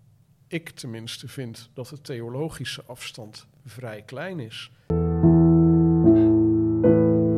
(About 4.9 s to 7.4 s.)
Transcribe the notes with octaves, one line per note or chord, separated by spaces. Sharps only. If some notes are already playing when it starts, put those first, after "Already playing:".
Already playing: E2 E3 A4
E2 E3
A2 E3
A2 E3 B4